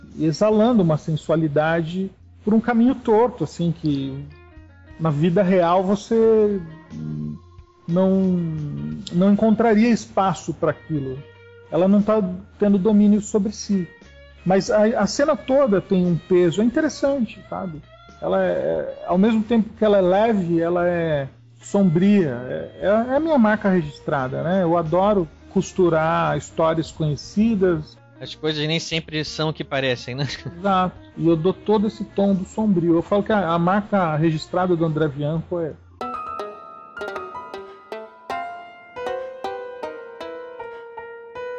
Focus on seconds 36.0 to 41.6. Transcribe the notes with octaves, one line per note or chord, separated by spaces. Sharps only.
B3 E6
D#6
E6
G#3
G#3 F6
G3
F#3 D#6
B5
G3
A3
C4 F5
B4
F#4 C5
G4 B4
D#4 A#4
E4 B4
A#4
A#4
B4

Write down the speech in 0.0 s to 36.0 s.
exalando uma sensualidade por um caminho torto, assim que na vida real você não, não encontraria espaço para aquilo. Ela não está tendo domínio sobre si. Mas a, a, cena toda tem um peso, é interessante, sabe? Ela é, é ao mesmo tempo que ela é leve, ela é sombria. É, é a minha marca registrada, né? Eu adoro costurar histórias conhecidas. As coisas nem sempre são o que parecem, né? Exato. E eu dou todo esse tom do sombrio. Eu falo que a, a marca registrada do André Bianco é,